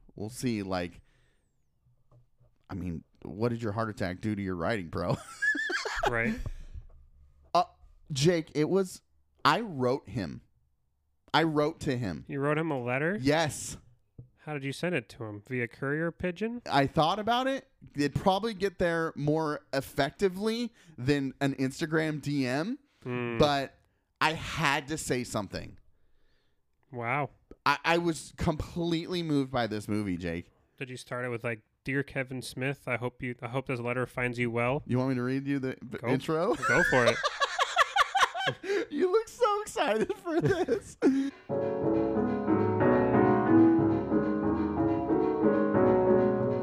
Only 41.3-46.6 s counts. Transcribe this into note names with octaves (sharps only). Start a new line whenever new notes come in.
C#3 F#3 A3 C#4 G#4
C#2 C#3 E3 A3 C#4
C#3 G#3 B3
G#2 F#3 A3
C#2 B2 A3 C#4
C#3 G#3 D#4 F#4
A2 E3 B3
C#2 C#3 F#3
D#3 G#3 C#4
E2 D#3 G#3 D#4
C#2 C#3 E3
D#3 A3 D#4 F#4
D#3 G#3 C#4
C#2 B2 F#3 C#4
B2 G#3 C#4 F#4
B2 F#3 C#4